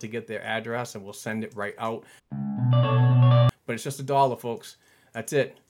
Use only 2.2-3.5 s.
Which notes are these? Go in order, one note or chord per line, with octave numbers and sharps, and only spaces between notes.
C#2
B2
D5
B2 A4 C#5
B2
C#5
D5